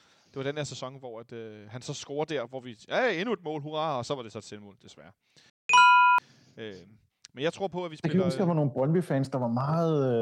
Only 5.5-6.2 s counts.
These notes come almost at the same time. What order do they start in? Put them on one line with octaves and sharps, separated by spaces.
D#7 B5 F6